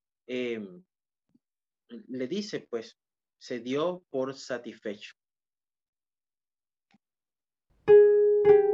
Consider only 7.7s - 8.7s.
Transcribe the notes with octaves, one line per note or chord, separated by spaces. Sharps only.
G#4
G4 G#4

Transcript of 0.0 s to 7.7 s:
em, le dice, pues, se dio por satisfecho.